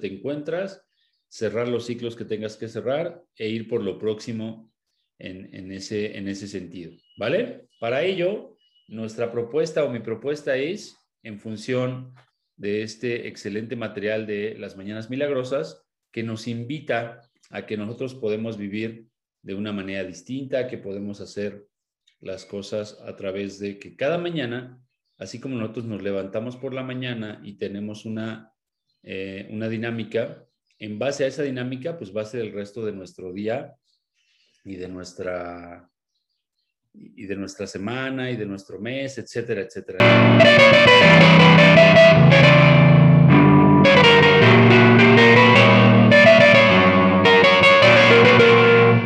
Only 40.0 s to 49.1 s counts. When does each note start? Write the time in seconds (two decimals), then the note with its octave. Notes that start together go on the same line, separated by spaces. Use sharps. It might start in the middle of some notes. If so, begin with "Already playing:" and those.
Already playing: A#2 F#3 D5
40.40 E5
40.45 D5
40.59 C#5
40.73 D5
40.87 B4
41.01 G2 E3 G3 D5
41.21 C#5
41.39 B4
41.58 D5
41.77 E5
41.96 E5
42.15 E2 C#3
42.32 C#5
42.43 D5
43.29 F#2 D3 G3
43.85 C#5
43.97 B4
44.04 A#4
44.23 A#4
44.41 A#2 F#3 G4
44.70 F#4
44.99 G4
45.17 A#4
45.36 B4
45.55 A#2 G3 C#5
46.12 D5
46.26 E5
46.40 D5
46.55 C#5
46.68 G2 F#3
47.25 A#4
47.44 C#5
47.63 C#5
47.82 A#2 F#3 D5
47.96 C#5
48.11 A#4
48.25 B4
48.39 A#4